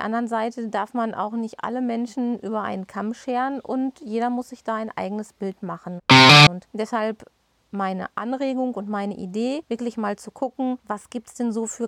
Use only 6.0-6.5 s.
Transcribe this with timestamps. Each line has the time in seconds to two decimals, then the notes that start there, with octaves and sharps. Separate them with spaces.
6.11 C3
6.29 D3